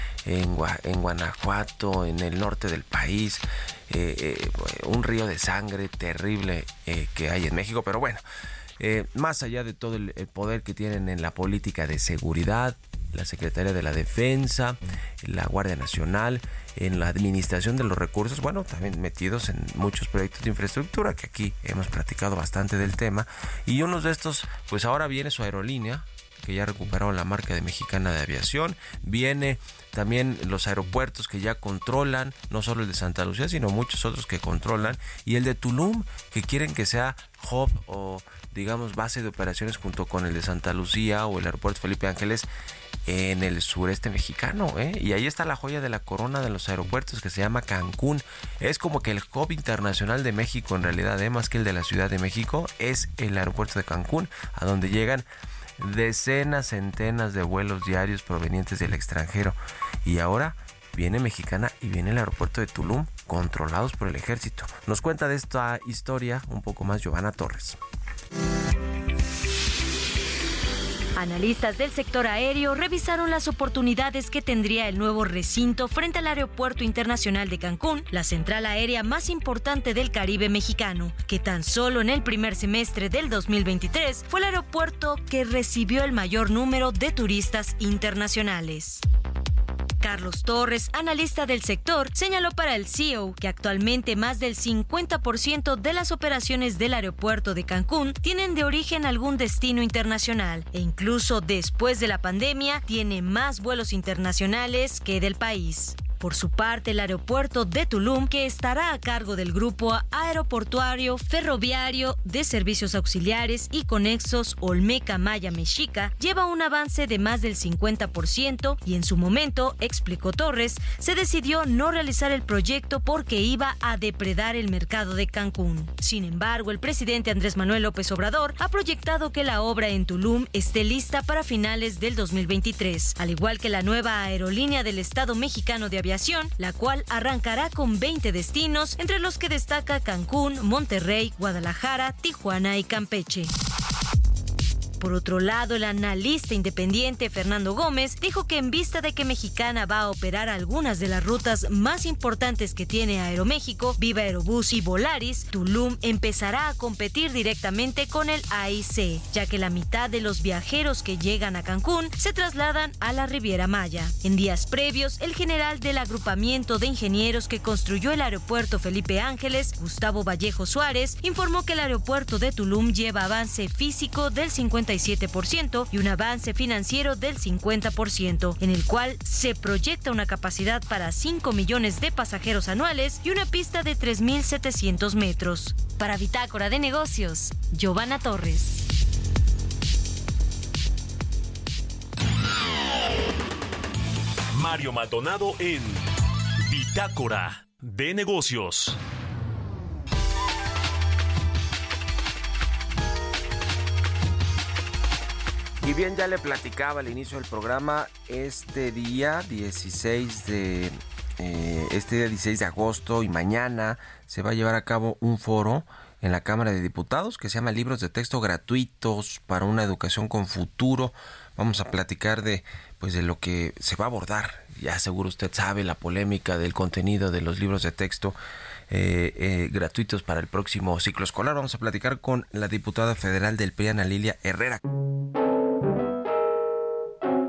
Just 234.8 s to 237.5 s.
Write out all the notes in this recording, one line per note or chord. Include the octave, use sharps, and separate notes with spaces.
C#3
C4 C#4 A4 B4 D#5
C#2 G3 D#4
B3 E5
G#4 A#4 D#5 E6
C4 C#4 F#4 E5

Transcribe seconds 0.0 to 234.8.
en, Guanajuato, en el norte del país, eh, un río de sangre terrible que hay en México, pero bueno. más allá de todo el, poder que tienen en la política de seguridad, la Secretaría de la Defensa, la Guardia Nacional, en la administración de los recursos, bueno, también metidos en muchos proyectos de infraestructura, que aquí hemos platicado bastante del tema. Y uno de estos, pues ahora viene su aerolínea, que ya recuperaron la marca de Mexicana de Aviación, viene también los aeropuertos que ya controlan, no solo el de Santa Lucía, sino muchos otros que controlan, y el de Tulum, que quieren que sea hub o digamos base de operaciones junto con el de Santa Lucía o el aeropuerto Felipe Ángeles en el sureste mexicano. ¿eh? Y ahí está la joya de la corona de los aeropuertos que se llama Cancún. Es como que el hub internacional de México en realidad, ¿eh? más que el de la Ciudad de México, es el aeropuerto de Cancún, a donde llegan decenas, centenas de vuelos diarios provenientes del extranjero. Y ahora viene Mexicana y viene el aeropuerto de Tulum, controlados por el ejército. Nos cuenta de esta historia un poco más Giovanna Torres. Analistas del sector aéreo revisaron las oportunidades que tendría el nuevo recinto frente al Aeropuerto Internacional de Cancún, la central aérea más importante del Caribe mexicano, que tan solo en el primer semestre del 2023 fue el aeropuerto que recibió el mayor número de turistas internacionales. Carlos Torres, analista del sector, señaló para el CEO que actualmente más del 50% de las operaciones del aeropuerto de Cancún tienen de origen algún destino internacional e incluso después de la pandemia tiene más vuelos internacionales que del país. Por su parte, el aeropuerto de Tulum, que estará a cargo del grupo aeroportuario ferroviario de servicios auxiliares y conexos Olmeca Maya Mexica, lleva un avance de más del 50% y en su momento, explicó Torres, se decidió no realizar el proyecto porque iba a depredar el mercado de Cancún. Sin embargo, el presidente Andrés Manuel López Obrador ha proyectado que la obra en Tulum esté lista para finales del 2023, al igual que la nueva aerolínea del Estado mexicano de aviación la cual arrancará con 20 destinos, entre los que destaca Cancún, Monterrey, Guadalajara, Tijuana y Campeche. Por otro lado, el analista independiente Fernando Gómez dijo que en vista de que Mexicana va a operar algunas de las rutas más importantes que tiene Aeroméxico, Viva Aerobús y Volaris, Tulum empezará a competir directamente con el AIC, ya que la mitad de los viajeros que llegan a Cancún se trasladan a la Riviera Maya. En días previos, el general del agrupamiento de ingenieros que construyó el aeropuerto Felipe Ángeles, Gustavo Vallejo Suárez, informó que el aeropuerto de Tulum lleva avance físico del 50 y un avance financiero del 50%, en el cual se proyecta una capacidad para 5 millones de pasajeros anuales y una pista de 3.700 metros. Para Bitácora de Negocios, Giovanna Torres. Mario Maldonado en Bitácora de Negocios. Y bien, ya le platicaba al inicio del programa, este día 16 de eh, este día 16 de agosto y mañana se va a llevar a cabo un foro en la Cámara de Diputados que se llama Libros de Texto gratuitos para una educación con futuro. Vamos a platicar de pues de lo que se va a abordar. Ya seguro usted sabe la polémica del contenido de los libros de texto eh, eh, gratuitos para el próximo ciclo escolar. Vamos a platicar con la diputada federal del PRI, Ana Lilia Herrera.